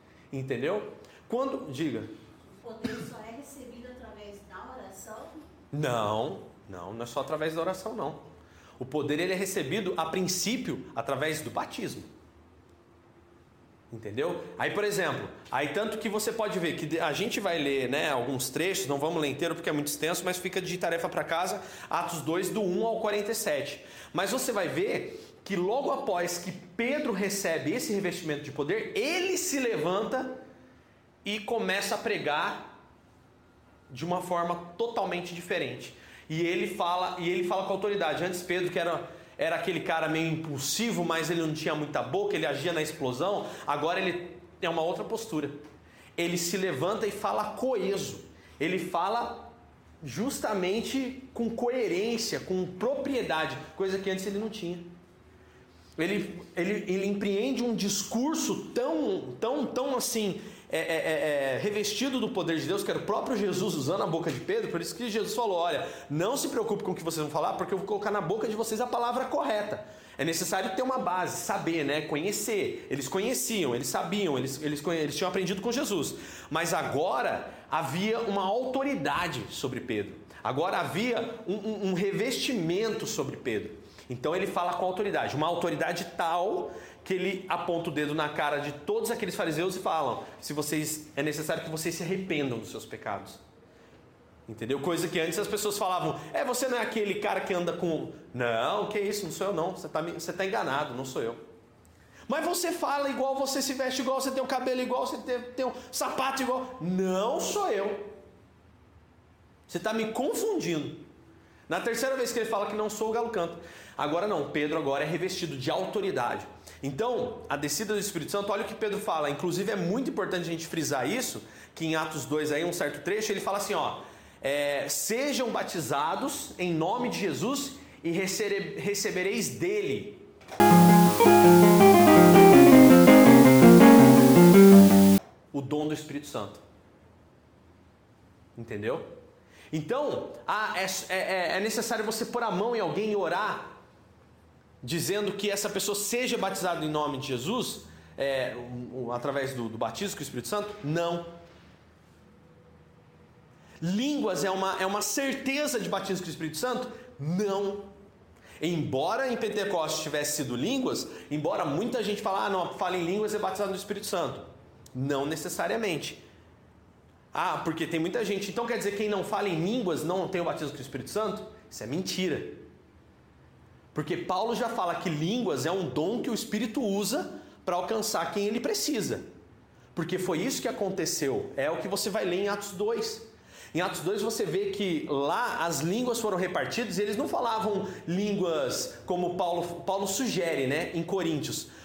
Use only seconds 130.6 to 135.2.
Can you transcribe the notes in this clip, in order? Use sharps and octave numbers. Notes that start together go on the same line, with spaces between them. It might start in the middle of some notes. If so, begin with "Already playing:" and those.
Already playing: G#2 F4 G#4
F3
G#3
G#2
A#4
G#2 F4 G#4
F3
G#3
G#2 G4
G#2 F4
D#4 G4
F3
G#3 D#4 G4
C3 C#4 F4
C#4
C3 C4 D#4
F3 C4
G#3 C4 D#4
C3 A#3 C#4
C3 C4
F3 A#3
G#3 A#3 C#4
C3
C3
F3
G3
G2
G2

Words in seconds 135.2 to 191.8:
o dom do Espírito Santo. Entendeu? Então, ah, é, é, é necessário você pôr a mão em alguém e orar dizendo que essa pessoa seja batizada em nome de Jesus, é, um, um, através do, do batismo com o Espírito Santo? Não. Línguas é uma, é uma certeza de batismo com o Espírito Santo? Não. Embora em Pentecostes tivesse sido línguas, embora muita gente fale, ah, não, fala em línguas é batizado no Espírito Santo. Não necessariamente. Ah, porque tem muita gente. Então quer dizer que quem não fala em línguas não tem o batismo com o Espírito Santo? Isso é mentira. Porque Paulo já fala que línguas é um dom que o Espírito usa para alcançar quem ele precisa. Porque foi isso que aconteceu. É o que você vai ler em Atos 2. Em Atos 2 você vê que lá as línguas foram repartidas e eles não falavam línguas como Paulo, Paulo sugere, né, em Coríntios.